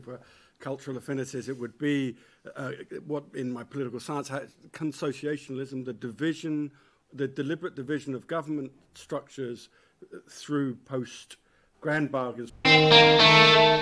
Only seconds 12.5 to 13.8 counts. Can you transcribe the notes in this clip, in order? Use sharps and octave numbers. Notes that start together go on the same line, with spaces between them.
D#3 C4
A#3
D#3 A3